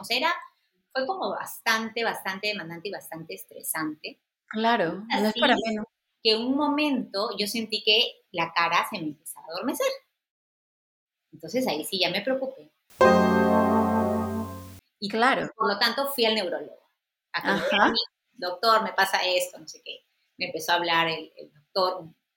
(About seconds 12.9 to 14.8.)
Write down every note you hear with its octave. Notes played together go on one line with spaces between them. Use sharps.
F#2 A3 F#4 G4 C5 D#5